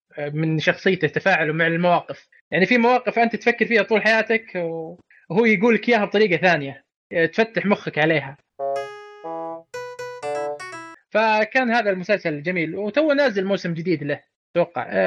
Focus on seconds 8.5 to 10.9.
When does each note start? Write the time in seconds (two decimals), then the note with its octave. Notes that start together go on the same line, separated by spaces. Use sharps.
8.59 C#3
8.76 G#4
9.24 E3
9.74 B4
9.99 B4
10.23 D3 D4
10.35 E4
10.60 F#4
10.72 E4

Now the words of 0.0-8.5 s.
آه، من شخصيته تفاعله مع المواقف. يعني في مواقف أنت تفكر فيها طول حياتك وهو يقول لك إياها بطريقة ثانية آه، تفتح مخك عليها.